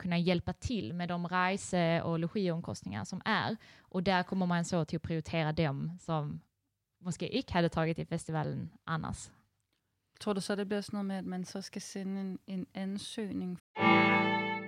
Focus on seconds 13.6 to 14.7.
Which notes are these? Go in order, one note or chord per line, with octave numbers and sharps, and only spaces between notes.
A2 E3 G3 A4